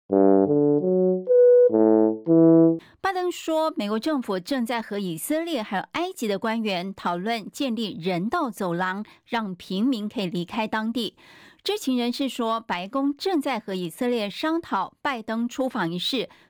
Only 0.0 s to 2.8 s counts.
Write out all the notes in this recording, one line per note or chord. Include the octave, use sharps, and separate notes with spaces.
G2
D3
F#3
B4
A2
E3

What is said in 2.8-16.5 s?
拜登说，美国政府正在和以色列还有埃及的官员讨论建立人道走廊，让平民可以离开当地。知情人士说，白宫正在和以色列商讨拜登出访一事，